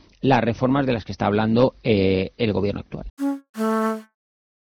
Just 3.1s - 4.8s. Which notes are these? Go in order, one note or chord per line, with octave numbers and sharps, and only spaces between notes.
C#4
A3